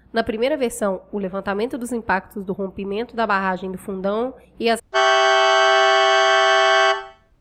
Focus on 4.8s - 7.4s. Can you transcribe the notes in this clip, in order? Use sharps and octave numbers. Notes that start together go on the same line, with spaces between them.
G4 E5 A5 C#6 F#6 G6